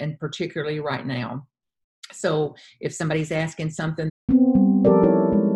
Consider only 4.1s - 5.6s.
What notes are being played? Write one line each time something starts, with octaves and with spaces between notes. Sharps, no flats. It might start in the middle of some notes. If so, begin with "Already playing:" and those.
B3 C4
G3
F3 G4 A4 A#4 D5
D#4 E4 A4 C#5
G#3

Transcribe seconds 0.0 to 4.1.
and particularly right now. So, if somebody's asking something